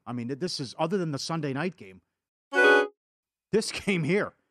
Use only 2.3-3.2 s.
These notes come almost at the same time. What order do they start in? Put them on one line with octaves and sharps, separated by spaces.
C#4 F#4 B4 D4 G#4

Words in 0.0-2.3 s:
I mean, this is, other than the Sunday night game,